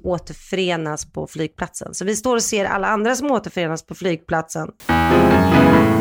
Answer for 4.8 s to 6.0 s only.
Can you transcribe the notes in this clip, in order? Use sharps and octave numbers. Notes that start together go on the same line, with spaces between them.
E2
C3 F3 G#3
F#2
C#3 E3 G#3 B3
A2